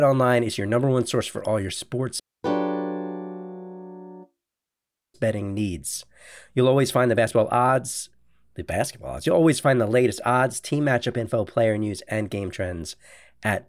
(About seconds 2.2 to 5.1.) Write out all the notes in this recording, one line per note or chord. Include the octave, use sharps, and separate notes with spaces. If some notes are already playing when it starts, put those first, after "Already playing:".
F#3 D4 F4 G4 A4 B4